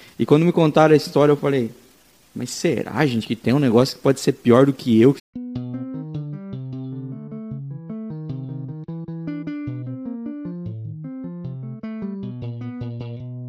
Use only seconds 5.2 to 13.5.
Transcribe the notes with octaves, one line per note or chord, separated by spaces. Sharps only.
B3
B2
C4
D#3
D3
G3
C3
C3
D3
A3
A3
C#3
E3
A3
D#3
C3
D#3
D#3
E3
E3
D4
D4
B2
C4
A#3
D4
F3
A2
D#3
C4
F3
C3
A3
A3
G3
B2
A#2
B3
A#2
A#2
B2